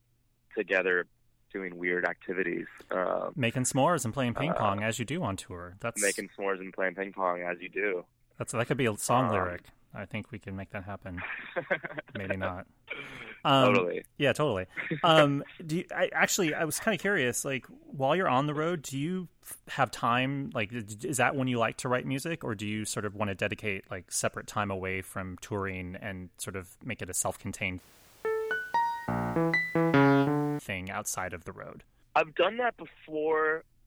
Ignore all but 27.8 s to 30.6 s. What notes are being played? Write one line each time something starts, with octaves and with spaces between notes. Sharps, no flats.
A4
F#6
A#5
A#1
E3
B6
E3
C#3
D3